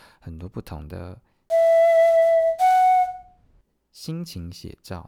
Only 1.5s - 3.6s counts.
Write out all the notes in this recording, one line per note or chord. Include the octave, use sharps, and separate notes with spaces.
E5
F#5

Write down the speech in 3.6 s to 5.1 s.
心情写照。